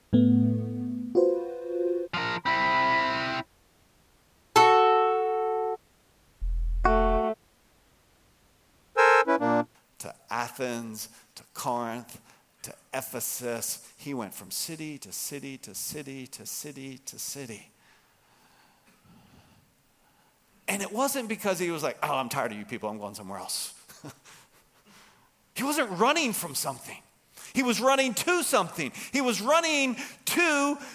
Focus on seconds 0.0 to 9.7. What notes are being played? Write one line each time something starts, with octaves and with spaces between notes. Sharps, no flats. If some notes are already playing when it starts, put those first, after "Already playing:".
A2 A3 B3
F4 F#4 B4 C5
F3 A#4
C4 E4 B5
F#4 A4
E1
A3 F#4
A4 A#4 C5 G#5 E6
C#4 E4 B4
A#2 A#3 D4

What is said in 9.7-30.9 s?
to Athens to Corinth to Ephesus. He went from city to city to city to city to city. And it wasn't because he was like, oh, I'm tired of you people, I'm going somewhere else. he wasn't running from something, he was running to something. He was running to